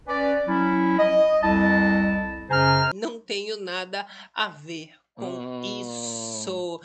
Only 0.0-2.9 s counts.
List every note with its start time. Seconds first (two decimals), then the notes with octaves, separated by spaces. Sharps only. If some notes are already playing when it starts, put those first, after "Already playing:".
0.08 C#4 B4 D5
0.48 F#3 C#4 E4
0.99 D#5
1.43 C2 F2 E4 D#5 A5
2.50 F#2 C#3 C5 G#5 A#5 F6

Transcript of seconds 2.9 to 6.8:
Não tenho nada a ver com Hum. isso.